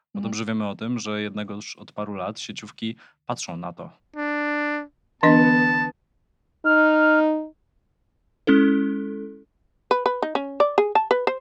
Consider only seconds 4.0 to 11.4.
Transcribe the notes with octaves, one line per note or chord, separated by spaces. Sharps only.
D4
D3 E3 B3 D4 D#5 A5
D#4 F6
G#3 C#4 E4 A4
B4
B4
D#4
C#4
D5
G#4
A5
B4
C5